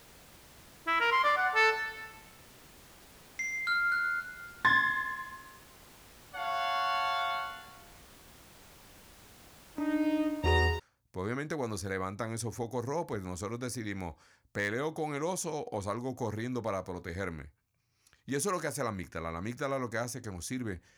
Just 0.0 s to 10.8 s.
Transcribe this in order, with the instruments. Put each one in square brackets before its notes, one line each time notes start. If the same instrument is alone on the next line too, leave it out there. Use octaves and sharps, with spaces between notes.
[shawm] E4
A#4
C6
D5
F#5
A4
[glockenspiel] C7
F6
F#6
[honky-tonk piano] C6 G#6 A6
[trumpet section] C#5 F5 F#5 A5
[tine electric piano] D4 [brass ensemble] D#4
[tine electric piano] E2 F#4 G#4 [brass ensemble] B3 A#5